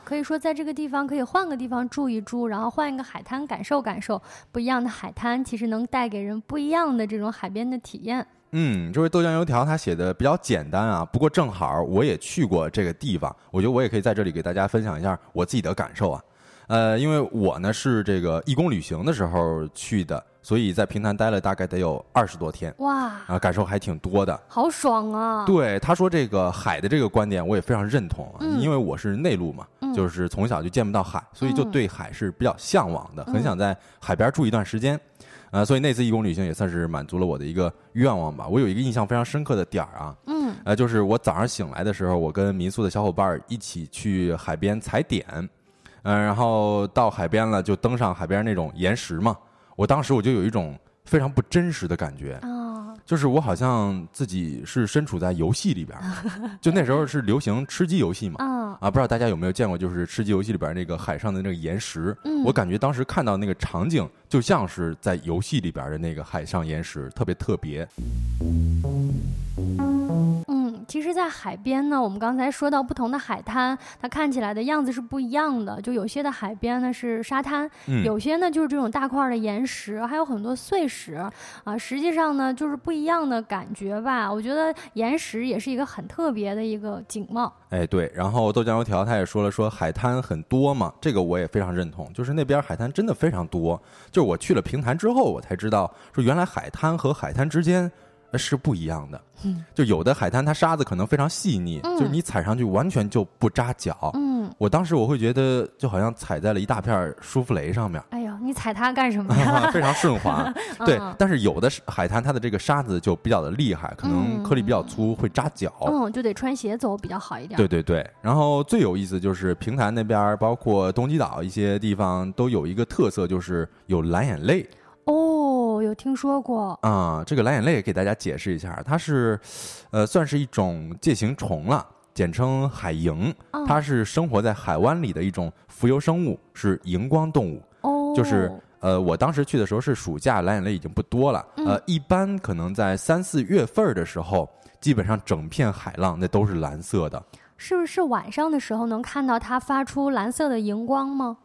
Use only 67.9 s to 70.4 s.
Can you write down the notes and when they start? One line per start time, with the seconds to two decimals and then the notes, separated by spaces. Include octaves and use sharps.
67.98 A#1
68.41 E2
68.84 C#3
69.10 F1
69.58 F#2
69.79 C#4
70.09 E3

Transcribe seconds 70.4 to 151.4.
嗯，嗯，其实，在海边呢，我们刚才说到不同的海滩，它看起来的样子是不一样的。就有些的海边呢是沙滩，有些呢就是这种大块的岩石，还有很多碎石啊。实际上呢，就是不一样的感觉吧。我觉得岩石也是一个很特别的一个景貌。哎，对。然后豆浆油条他也说了，说海滩很多嘛，这个我也非常认同。就是那边海滩真的非常多。就是我去了平潭之后，我才知道说原来海滩和海滩之间。是不一样的，嗯，就有的海滩它沙子可能非常细腻，就是你踩上去完全就不扎脚，嗯，我当时我会觉得就好像踩在了一大片舒芙蕾上面。哎呦，你踩它干什么呀？非常顺滑，对。但是有的海滩它的这个沙子就比较的厉害，可能颗粒比较粗，会扎脚，嗯，就得穿鞋走比较好一点。对对对。然后最有意思就是平潭那边，包括东极岛一些地方都有一个特色，就是有蓝眼泪。哦，有听说过啊！这个蓝眼泪给大家解释一下，它是，呃，算是一种介形虫了，简称海萤。它是生活在海湾里的一种浮游生物，是荧光动物。哦，就是呃，我当时去的时候是暑假，蓝眼泪已经不多了。呃，一般可能在三四月份的时候，基本上整片海浪那都是蓝色的。是不是晚上的时候能看到它发出蓝色的荧光吗？